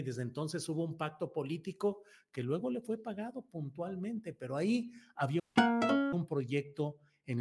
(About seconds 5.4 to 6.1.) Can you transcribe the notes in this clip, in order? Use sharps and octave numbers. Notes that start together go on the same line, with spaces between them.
A#3 F#5
E5
C#4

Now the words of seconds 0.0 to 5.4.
desde entonces hubo un pacto político que luego le fue pagado puntualmente, pero ahí había